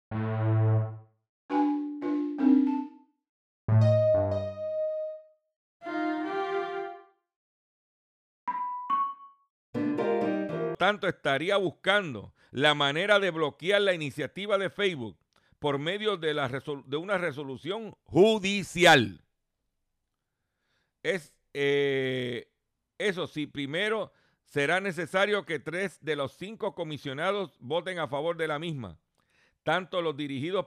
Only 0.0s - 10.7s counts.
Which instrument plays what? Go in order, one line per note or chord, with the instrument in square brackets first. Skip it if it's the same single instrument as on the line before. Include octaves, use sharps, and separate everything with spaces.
[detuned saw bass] A2
[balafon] D4 F#4 B4 G5 G#5 B5
D4 F4 B4
C4 D4 D#4 A#4
A5
[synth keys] A2
D#5
G2
D#5
[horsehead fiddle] D#4 F4
F4 G4
[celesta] B5
C#6
[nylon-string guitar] B2 D3 A3 B3
G#3 F4 G4 A#4 D5 F5
G3 D#4 G4 D5
E3 F3 G4 A#4